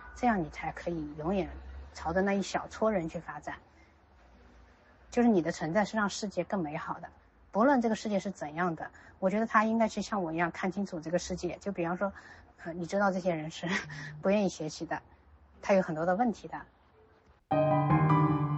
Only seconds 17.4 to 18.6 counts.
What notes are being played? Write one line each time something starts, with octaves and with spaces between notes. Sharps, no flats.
D3 D#5 G5
D3 G5 B5
D#2 G#5 C6
D3 B5 D6
D3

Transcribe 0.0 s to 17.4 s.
这样你才可以永远朝着那一小撮人去发展。就是你的存在是让世界更美好的，不论这个世界是怎样的，我觉得他应该去像我一样看清楚这个世界。就比方说，你知道这些人是不愿意学习的，他有很多的问题的。